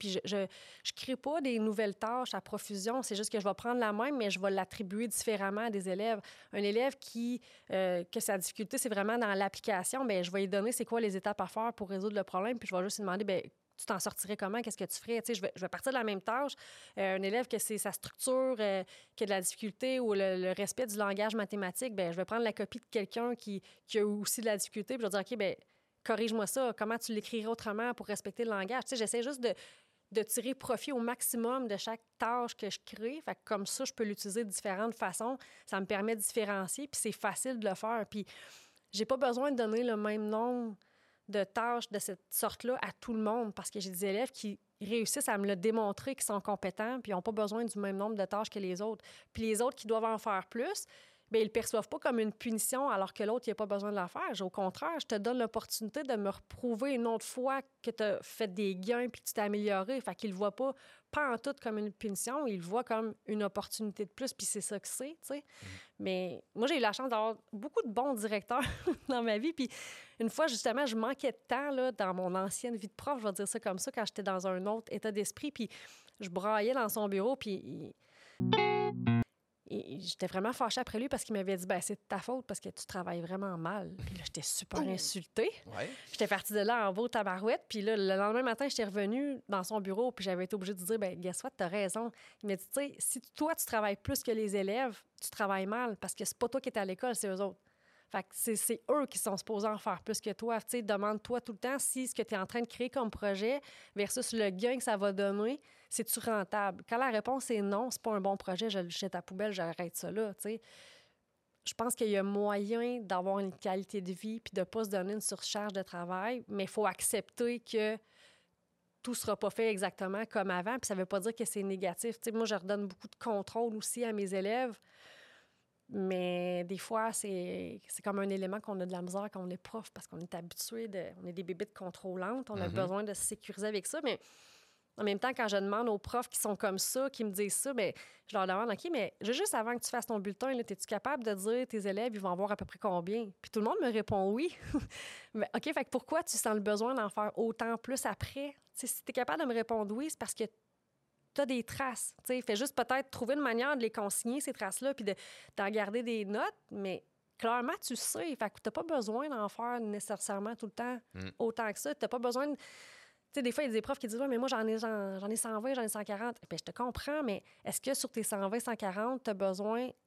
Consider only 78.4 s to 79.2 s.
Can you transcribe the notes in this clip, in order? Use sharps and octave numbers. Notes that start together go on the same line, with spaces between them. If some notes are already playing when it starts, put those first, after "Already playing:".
Already playing: B2 F#3
A4
F#4 G#4
A#2